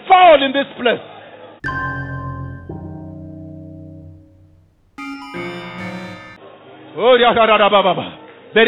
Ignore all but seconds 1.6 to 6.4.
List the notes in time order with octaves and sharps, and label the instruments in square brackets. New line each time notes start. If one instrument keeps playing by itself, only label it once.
[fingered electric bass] F1 A#1 C#3 [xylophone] C6 G6 A6
[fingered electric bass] F#2 D#3
[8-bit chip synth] C#4 [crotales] D#6 C7 D7
[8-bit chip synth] B5
[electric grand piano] B1 F3 [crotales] G6 C7 C#7
[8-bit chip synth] G#2 F#3 [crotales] A6 C#7